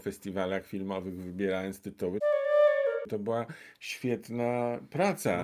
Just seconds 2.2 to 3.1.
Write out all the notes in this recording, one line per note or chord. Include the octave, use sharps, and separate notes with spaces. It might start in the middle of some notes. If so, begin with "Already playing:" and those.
D5
C#5
D5
C#5
A#4